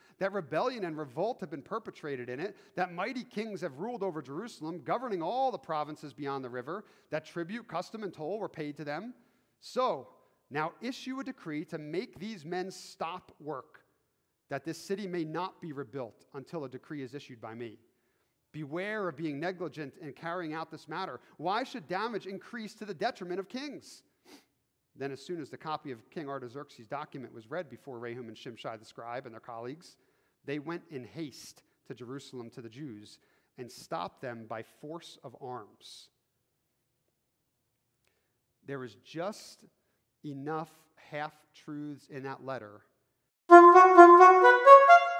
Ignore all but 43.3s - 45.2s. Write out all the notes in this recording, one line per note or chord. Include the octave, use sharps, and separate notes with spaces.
F4
F#4
F4
F#4
B4
C#5
F5